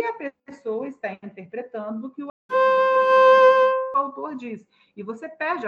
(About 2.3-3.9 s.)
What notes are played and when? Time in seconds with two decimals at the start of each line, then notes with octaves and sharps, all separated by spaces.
2.52 C5
2.97 C5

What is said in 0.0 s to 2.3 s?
a pessoa está interpretando do que o